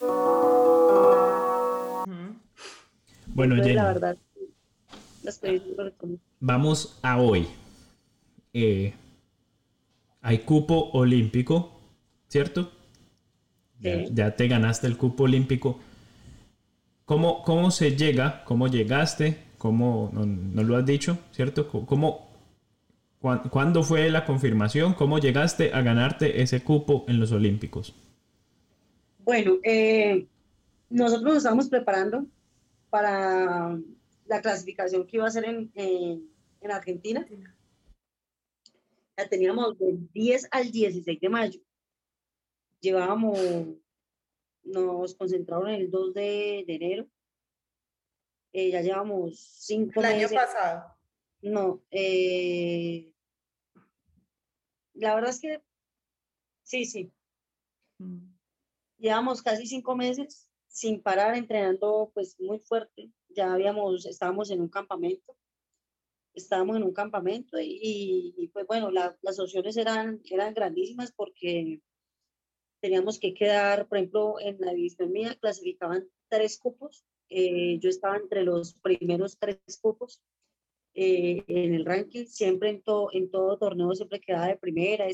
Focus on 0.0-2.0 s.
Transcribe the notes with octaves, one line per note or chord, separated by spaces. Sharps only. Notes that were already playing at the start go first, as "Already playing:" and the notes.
Already playing: B3 D4
F#3
E3
D3
E3
G3
F#3
E3
F#3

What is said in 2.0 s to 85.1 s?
Uh -huh. Bueno, Entonces, Jenny. la verdad, la experiencia Vamos a hoy. Eh, hay cupo olímpico, ¿cierto? Ya, Sí. ya te ganaste el cupo olímpico. ¿Cómo, cómo se llega? ¿Cómo llegaste? ¿Cómo, no, no lo has dicho, ¿cierto? ¿Cómo, cuán- ¿Cuándo fue la confirmación? ¿Cómo llegaste a ganarte ese cupo en los olímpicos? Bueno, eh, nosotros nos estábamos preparando para la clasificación que iba a ser en, en, en Argentina. La teníamos del 10 al 16 de mayo. Llevábamos, nos concentraron el 2 de, de enero. Eh, ya llevamos cinco El año pasado. No, eh, la verdad es que sí, sí. Llevamos casi cinco meses sin parar entrenando pues muy fuerte. Ya habíamos, estábamos en un campamento, estábamos en un campamento y, y, pues bueno, la- las opciones eran, eran grandísimas porque teníamos que quedar, por ejemplo, en la división mía clasificaban tres cupos. eh, yo estaba entre los primeros tres cupos eh, en el ranking, siempre en, to- en todo torneo siempre quedaba de primera, de